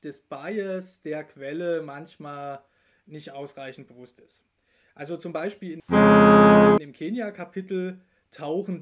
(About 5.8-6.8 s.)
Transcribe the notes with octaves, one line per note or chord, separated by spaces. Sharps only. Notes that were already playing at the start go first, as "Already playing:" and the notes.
F2 C#3 G#3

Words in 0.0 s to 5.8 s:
des Bias der Quelle manchmal nicht ausreichend bewusst ist. Also zum Beispiel in